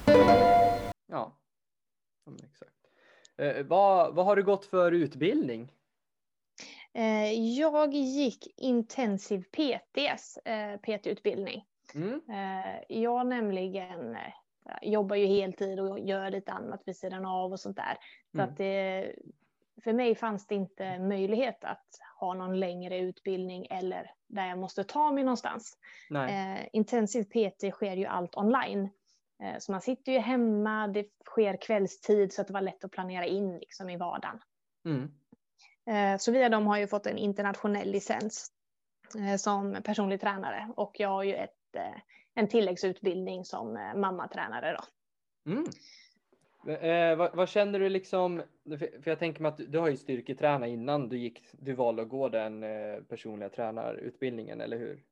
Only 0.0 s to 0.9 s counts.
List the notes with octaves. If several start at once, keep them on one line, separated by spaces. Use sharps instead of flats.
D4
B4
F#4
F5